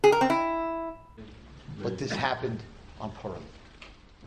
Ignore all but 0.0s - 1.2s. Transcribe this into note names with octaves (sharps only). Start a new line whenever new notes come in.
G#4
A#4
C4
E4